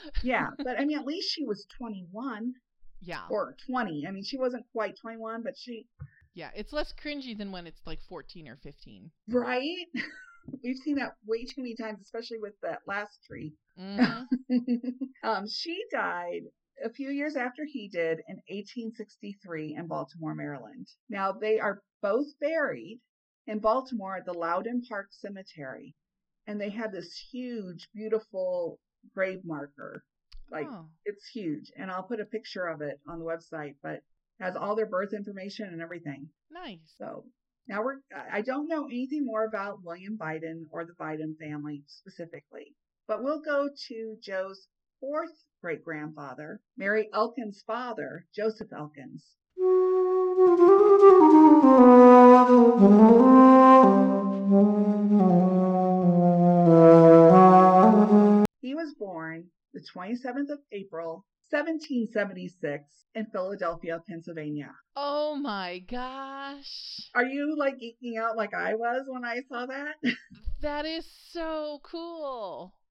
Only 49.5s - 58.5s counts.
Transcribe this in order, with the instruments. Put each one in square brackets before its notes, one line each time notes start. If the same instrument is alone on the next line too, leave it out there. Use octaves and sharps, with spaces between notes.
[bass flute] F#4
F#4
F4
F4
G4
G#4
G4
G4
F#4
D#4
D#4
D4
C4
B3
B3
A#3
G3
G#3
A3
A#3
C4
G3
G3
G#3
G#3
F#3
F3
F#3
F3
E3
F#3
A3
G#3
G#3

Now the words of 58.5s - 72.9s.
He was born the 27th of April, 1776 in Philadelphia, Pennsylvania. Oh my gosh. Are you like geeking out like I was when I saw that? that is so cool.